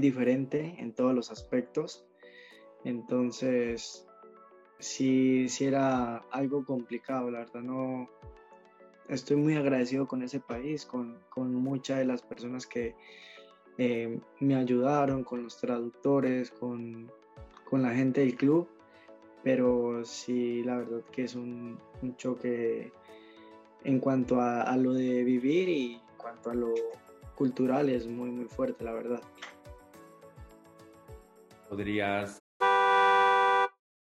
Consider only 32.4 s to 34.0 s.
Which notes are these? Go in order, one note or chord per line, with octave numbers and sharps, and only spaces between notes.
G4 B4